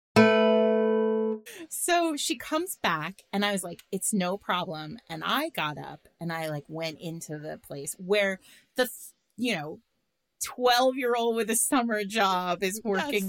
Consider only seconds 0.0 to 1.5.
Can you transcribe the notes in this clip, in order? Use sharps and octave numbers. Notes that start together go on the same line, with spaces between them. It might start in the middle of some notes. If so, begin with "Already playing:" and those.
A3 B4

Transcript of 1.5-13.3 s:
so she comes back, and I was like, "It's no problem." And I got up and I like went into the place where the you know, 12 year old with a summer job is working yes.